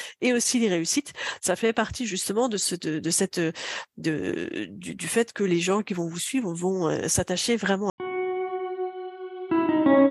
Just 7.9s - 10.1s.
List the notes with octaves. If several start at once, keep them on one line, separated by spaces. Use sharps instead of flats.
F#4
E4
D#4
C#4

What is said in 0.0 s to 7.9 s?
et aussi les réussites. Ça fait partie justement de ce de, de cette de du, du fait que les gens qui vont vous suivre vont euh, s'attacher vraiment